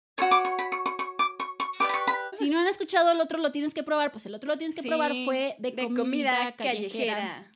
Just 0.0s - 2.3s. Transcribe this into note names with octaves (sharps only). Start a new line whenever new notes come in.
F#4 A4 C#5 C#6
D6
C#6
B5
C#6
C#6
C#6
D6
C#6
C#6
G4 B4 D5 D6
B5
C#6
B5